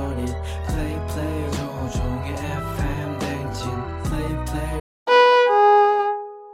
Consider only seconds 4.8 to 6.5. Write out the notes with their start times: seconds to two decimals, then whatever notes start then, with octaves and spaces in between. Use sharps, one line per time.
5.09 B4
5.48 G#4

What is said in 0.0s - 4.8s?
on it play play 조종의 FM 댕진 play play